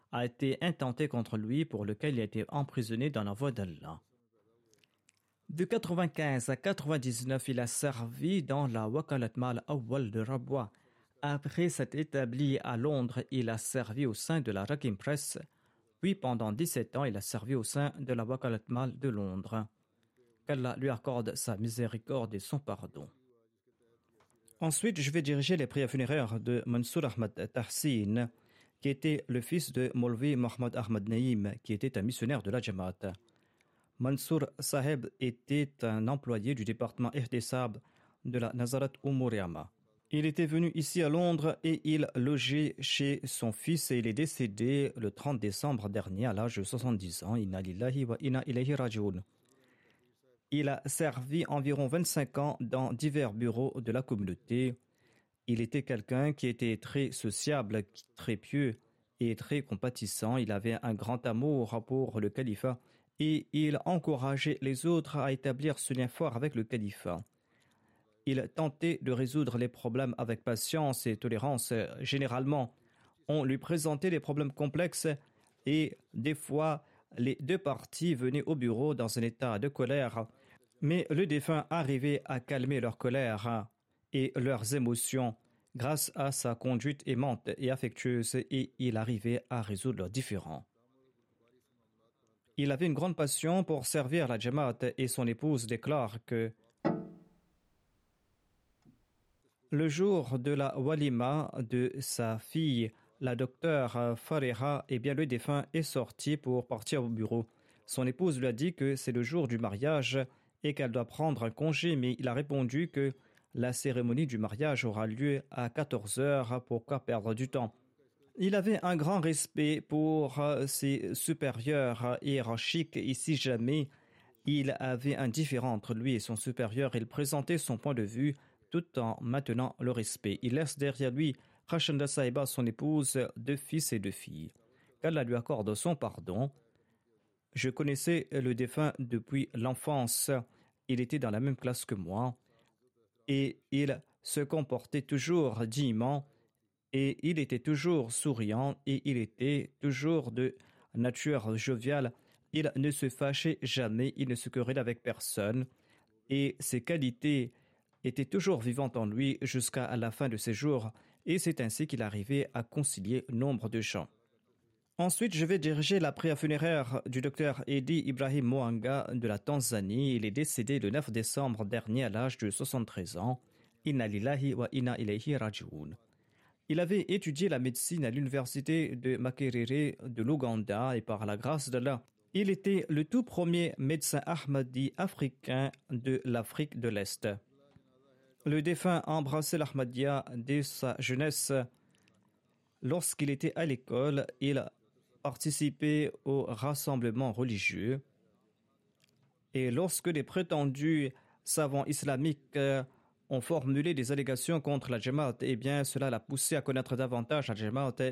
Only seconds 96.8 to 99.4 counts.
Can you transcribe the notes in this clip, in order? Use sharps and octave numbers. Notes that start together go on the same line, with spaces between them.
D#2 G#2 E3 F3 G3 A3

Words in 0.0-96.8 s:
a été intenté contre lui pour lequel il a été emprisonné dans la voie d'Allah. De 95 à 99, il a servi dans la Wakalat Mal Awal de Rabwa. Après s'être établi à Londres, il a servi au sein de la Rakim Press. Puis pendant 17 ans, il a servi au sein de la Wakalat Mal de Londres. Qu'Allah lui accorde sa miséricorde et son pardon. Ensuite, je vais diriger les prières funéraires de Mansour Ahmad Tahsin, qui était le fils de Molvi Mohamed Ahmad Naïm, qui était un missionnaire de la Jamaat. Mansour Saheb était un employé du département Ihdesab de la Nazarat Umuriama. Il était venu ici à Londres et il logeait chez son fils et il est décédé le 30 décembre dernier à l'âge de 70 ans. Inna lillahi wa inna ilayhi rajiun. Il a servi environ 25 ans dans divers bureaux de la communauté. Il était quelqu'un qui était très sociable, très pieux et très compatissant. Il avait un grand amour pour le califat et il encourageait les autres à établir ce lien fort avec le califat. Il tentait de résoudre les problèmes avec patience et tolérance. Généralement, on lui présentait des problèmes complexes et des fois, les deux parties venaient au bureau dans un état de colère mais le défunt arrivait à calmer leur colère et leurs émotions grâce à sa conduite aimante et affectueuse et il arrivait à résoudre leurs différends. Il avait une grande passion pour servir la Jamaat et son épouse déclare que